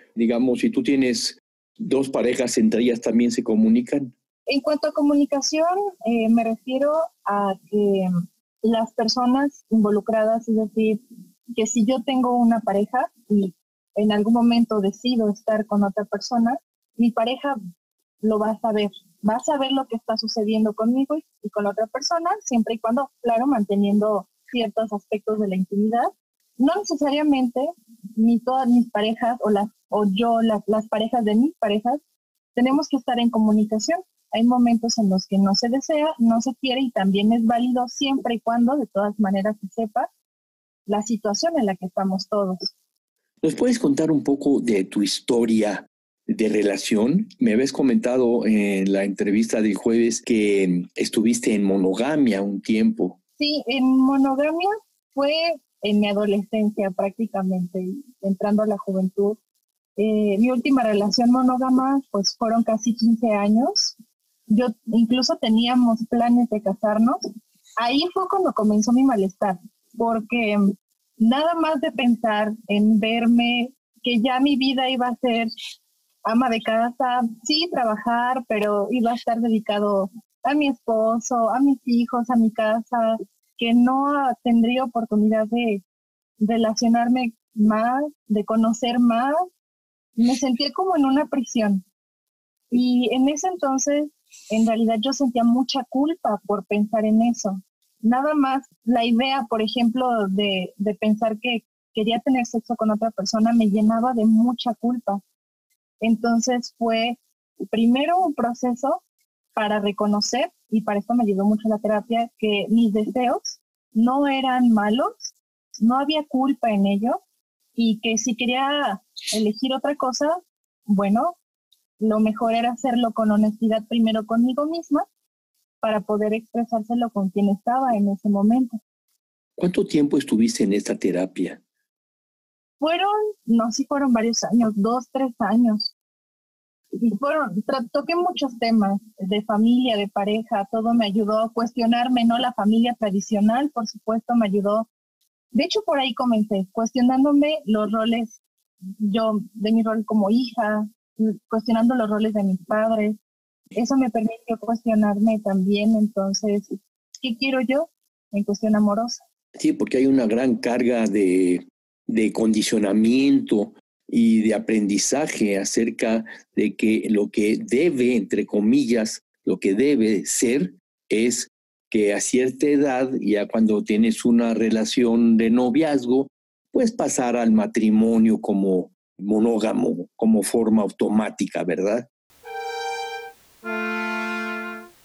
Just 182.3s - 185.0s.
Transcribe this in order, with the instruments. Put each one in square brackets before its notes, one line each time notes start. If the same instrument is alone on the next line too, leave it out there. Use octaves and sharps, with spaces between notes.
[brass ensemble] A4 A#4 G5
[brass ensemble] A3 [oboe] F4